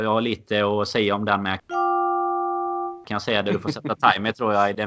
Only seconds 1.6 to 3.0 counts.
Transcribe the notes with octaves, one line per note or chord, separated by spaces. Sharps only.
F4 F5 G5 D6